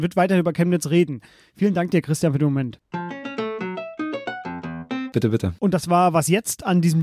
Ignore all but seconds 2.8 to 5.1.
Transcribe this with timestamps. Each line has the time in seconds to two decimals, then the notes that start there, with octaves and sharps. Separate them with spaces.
2.94 F3
3.11 C#4
3.25 C#4
3.38 A3
3.61 F#3
3.77 E5
3.99 D#4
4.13 C#5
4.27 F#5
4.45 F2
4.63 E2
4.91 C4